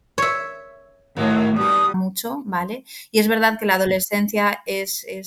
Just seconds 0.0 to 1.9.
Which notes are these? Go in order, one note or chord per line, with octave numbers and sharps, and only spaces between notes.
C#5 E5
D#2 A2 F#3 A#3
B2 G3 D#4 D#6